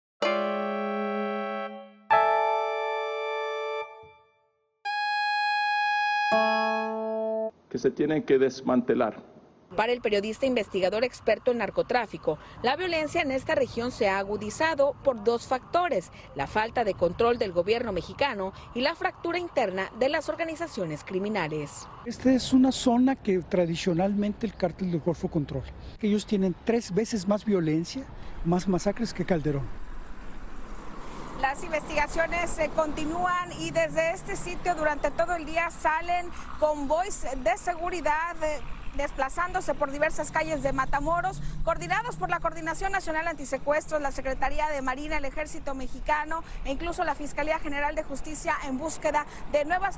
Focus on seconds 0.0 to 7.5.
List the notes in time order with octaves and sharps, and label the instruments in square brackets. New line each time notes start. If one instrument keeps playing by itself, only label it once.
[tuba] G#3 [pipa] F4 D5 [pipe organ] C#5 E5 G5
[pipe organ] A4 D5 D6 [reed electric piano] E5 G#5 A5
[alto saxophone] G#5
[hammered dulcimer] A3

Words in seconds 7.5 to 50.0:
Que se tienen que desmantelar. Para el periodista investigador experto en narcotráfico, la violencia en esta región se ha agudizado por dos factores, la falta de control del gobierno mexicano y la fractura interna de las organizaciones criminales. Esta es una zona que tradicionalmente el cártel del Golfo controla. Ellos tienen tres veces más violencia, más masacres que Calderón. Las investigaciones se continúan y desde este sitio durante todo el día salen convoys de seguridad desplazándose por diversas calles de Matamoros, coordinados por la Coordinación Nacional Antisecuestros, la Secretaría de Marina, el Ejército Mexicano e incluso la Fiscalía General de Justicia en búsqueda de nuevas